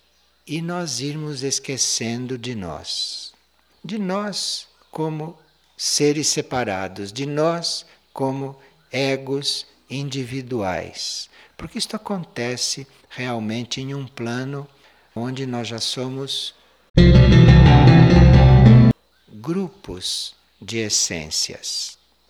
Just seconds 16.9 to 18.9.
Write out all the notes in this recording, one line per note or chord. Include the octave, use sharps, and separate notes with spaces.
C2 F3
B2 G3
B2 E3
C2 E3
C2 D3
B2 E3
B2
F3
C2
C2 G3
B2
B2 A3